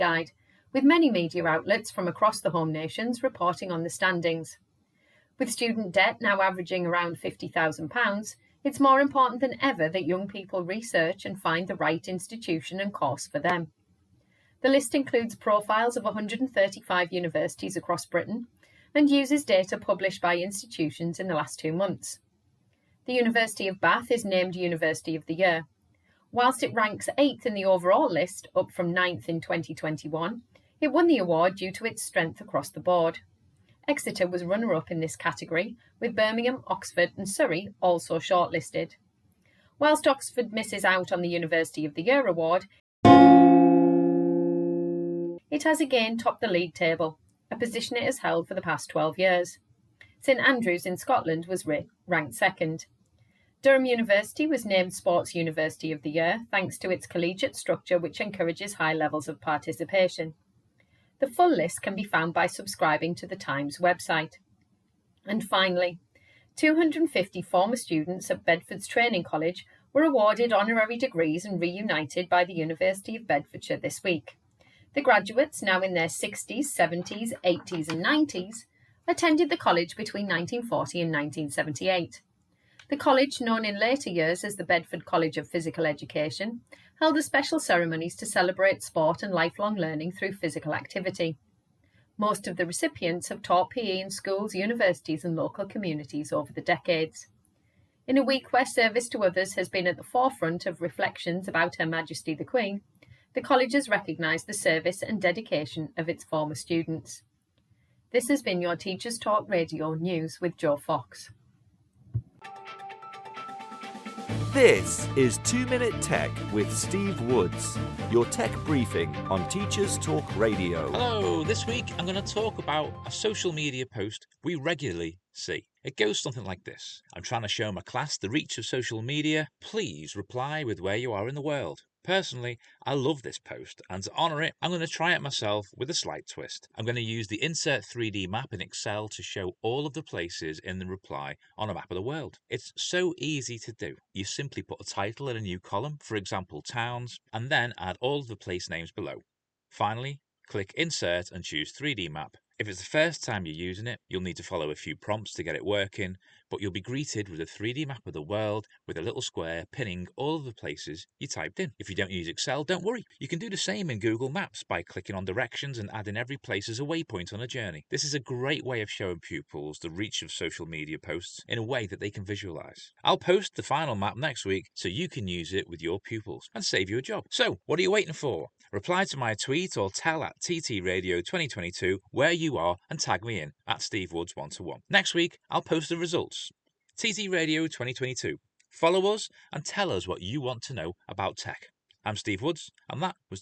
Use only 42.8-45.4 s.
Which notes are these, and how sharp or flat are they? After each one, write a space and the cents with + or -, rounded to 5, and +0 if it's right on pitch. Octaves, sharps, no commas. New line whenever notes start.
F3 -25 C#4 +0 F4 +25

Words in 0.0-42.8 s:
Guide, with many media outlets from across the home nations reporting on the standings. With student debt now averaging around £50,000, it's more important than ever that young people research and find the right institution and course for them. The list includes profiles of 135 universities across Britain, and uses data published by institutions in the last two months. The University of Bath is named University of the Year. Whilst it ranks 8th in the overall list, up from 9th in 2021, it won the award due to its strength across the board. Exeter was runner up in this category, with Birmingham, Oxford, and Surrey also shortlisted. Whilst Oxford misses out on the University of the Year award,